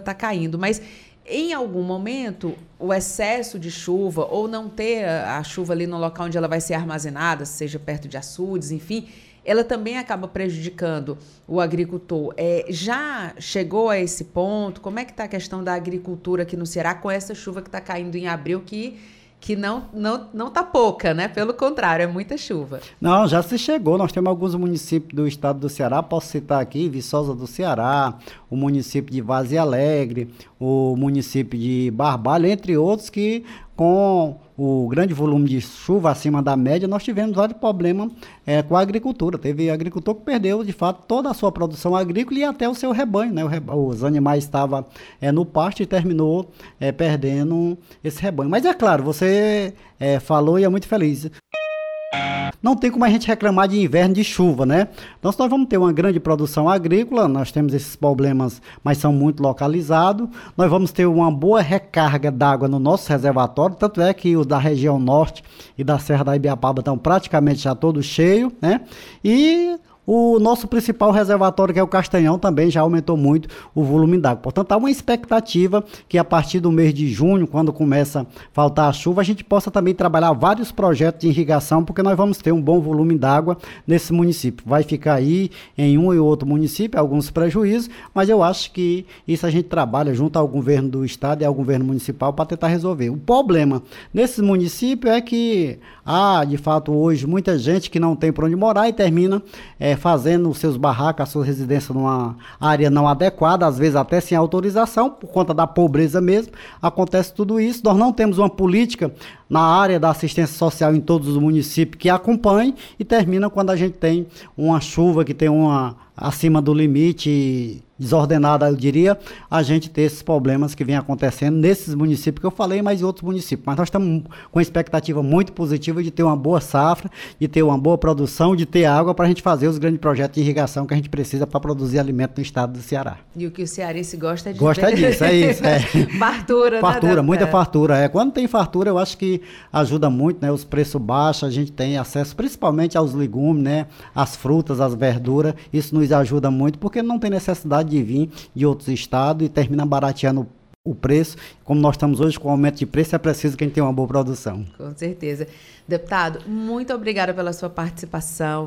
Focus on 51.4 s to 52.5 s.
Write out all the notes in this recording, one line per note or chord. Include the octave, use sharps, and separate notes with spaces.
D#5
F#2 C#3 F5 G#5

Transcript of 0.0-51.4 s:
está caindo. Mas em algum momento, o excesso de chuva ou não ter a, chuva ali no local onde ela vai ser armazenada, seja perto de açudes, enfim, ela também acaba prejudicando o agricultor. É, já chegou a esse ponto? Como é que está a questão da agricultura aqui no Ceará com essa chuva que está caindo em abril que que não não não tá pouca, né? Pelo contrário, é muita chuva. Não, já se chegou. Nós temos alguns municípios do estado do Ceará, posso citar aqui, Viçosa do Ceará, o município de Vazia Alegre, o município de Barbalho, entre outros que com o grande volume de chuva acima da média, nós tivemos vários problemas é, com a agricultura. Teve agricultor que perdeu, de fato, toda a sua produção agrícola e até o seu rebanho. Né? O os animais estavam é, no pasto e terminou é, perdendo esse rebanho. Mas é claro, você é, falou e é muito feliz.